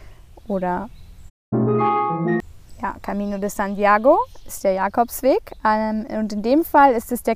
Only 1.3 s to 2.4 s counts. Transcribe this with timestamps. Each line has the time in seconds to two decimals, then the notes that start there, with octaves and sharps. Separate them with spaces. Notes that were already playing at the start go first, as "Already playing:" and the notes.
1.52 B2 A3 C#4 D#4 F4 G4
1.66 F4 G#4 D#6
1.78 G#5 C#6 D#6 C7
2.09 E3 F3
2.24 A3 F4 A#6